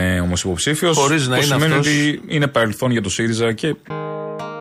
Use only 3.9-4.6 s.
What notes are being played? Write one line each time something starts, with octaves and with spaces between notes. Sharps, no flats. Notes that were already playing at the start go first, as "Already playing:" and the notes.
Already playing: D#3 G#3
A#3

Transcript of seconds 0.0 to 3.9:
είναι όμως υποψήφιος. Χωρίς να είναι σημαίνει αυτός- ότι είναι παρελθόν για το ΣΥΡΙΖΑ και